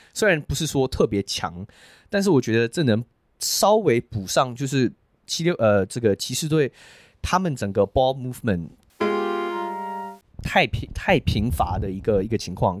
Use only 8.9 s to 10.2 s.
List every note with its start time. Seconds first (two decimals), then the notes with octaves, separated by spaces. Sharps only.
9.01 G#3 B3 F4 G4
9.51 G3 F5 A#5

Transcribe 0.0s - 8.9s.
虽然不是说特别强，但是我觉得这能稍微补上，就是七六呃这个骑士队 他们整个 ball movement。